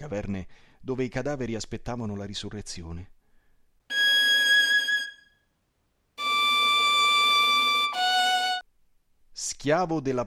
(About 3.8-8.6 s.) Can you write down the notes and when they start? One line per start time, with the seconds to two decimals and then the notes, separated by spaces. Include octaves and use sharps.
3.94 G#6
6.23 D6
7.95 F#5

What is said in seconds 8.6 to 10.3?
Schiavo della